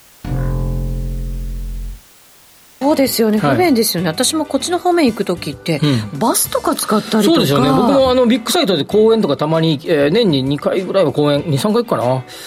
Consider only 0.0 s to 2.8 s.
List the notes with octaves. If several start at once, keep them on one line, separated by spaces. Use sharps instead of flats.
F1 A#2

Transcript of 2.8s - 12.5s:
そうですよね。不便ですよね、はい、私もこっちの方面行く時って、うん、バスとか使ったりとか。そうですよね。僕もあのビッグサイトで公園とかたまに、えー、年に2回ぐらいは公園23回行くかな。